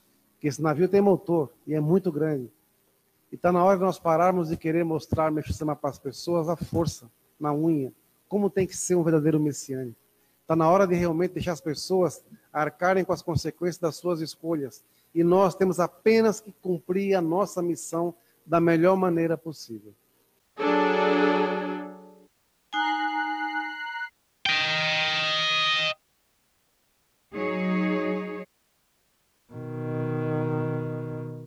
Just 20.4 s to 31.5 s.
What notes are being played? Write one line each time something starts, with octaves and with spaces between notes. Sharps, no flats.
F#3 D4 G#4 A4
D#4 G#5 A#5 F#6 C7
D#5 G5
F#3 D#4 G#4 C#5
B2 D#3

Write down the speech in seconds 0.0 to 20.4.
Que esse navio tem motor e é muito grande. E está na hora de nós pararmos e querer mostrar Meshusama para as pessoas a força na unha, como tem que ser um verdadeiro messiânico. Está na hora de realmente deixar as pessoas arcarem com as consequências das suas escolhas. E nós temos apenas que cumprir a nossa missão da melhor maneira possível.